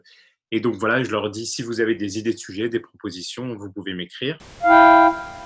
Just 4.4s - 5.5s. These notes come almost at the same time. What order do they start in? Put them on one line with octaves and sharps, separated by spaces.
F5 E4 G5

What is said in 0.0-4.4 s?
et donc voilà, je leur dis si vous avez des idées de sujets, des propositions, vous pouvez m'écrire.